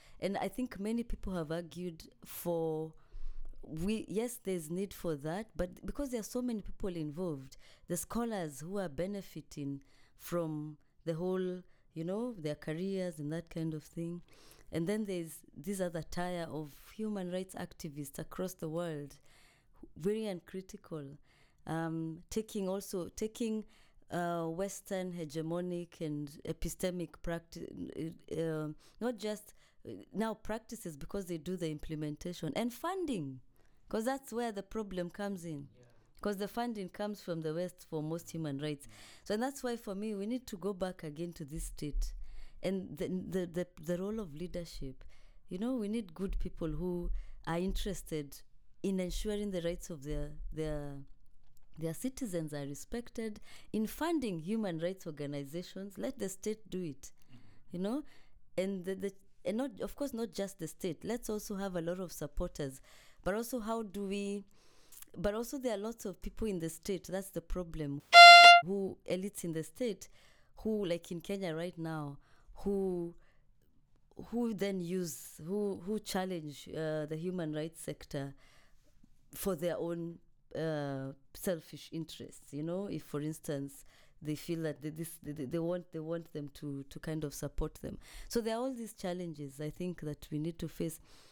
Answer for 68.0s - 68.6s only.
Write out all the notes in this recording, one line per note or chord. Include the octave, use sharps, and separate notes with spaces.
F5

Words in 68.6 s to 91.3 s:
Who elites in the state, who like in Kenya right now, who who then use who who challenge uh, the human rights sector for their own uh, selfish interests. You know, if for instance they feel that they, this they, they want they want them to to kind of support them. So there are all these challenges I think that we need to face,